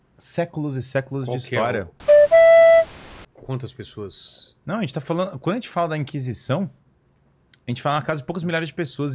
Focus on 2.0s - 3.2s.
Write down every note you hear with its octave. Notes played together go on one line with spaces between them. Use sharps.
D5
E5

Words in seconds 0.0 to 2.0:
séculos e séculos Qual de é história.